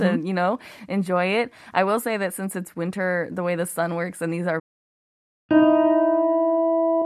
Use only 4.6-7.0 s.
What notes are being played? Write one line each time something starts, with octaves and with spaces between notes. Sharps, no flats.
D#4 E4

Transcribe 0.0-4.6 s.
So, you know, enjoy it. I will say that since it's winter, the way the sun works, and these are